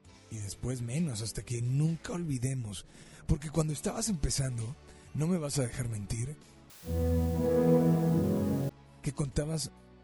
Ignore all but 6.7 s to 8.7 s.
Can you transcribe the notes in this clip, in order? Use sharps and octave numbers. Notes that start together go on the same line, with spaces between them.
E2 B3
E3 G#3 A#3 B3
F#2 C#3 G#3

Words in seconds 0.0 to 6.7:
Y después menos, hasta que nunca olvidemos. Porque cuando estabas empezando, no me vas a dejar mentir,